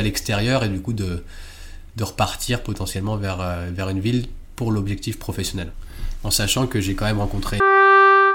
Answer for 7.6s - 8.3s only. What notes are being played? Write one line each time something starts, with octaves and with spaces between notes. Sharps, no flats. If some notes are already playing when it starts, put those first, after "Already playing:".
Already playing: G4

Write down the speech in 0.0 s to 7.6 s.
à l'extérieur et du coup de, de repartir potentiellement vers, euh, vers une ville pour l'objectif professionnel. en sachant que j'ai quand même rencontré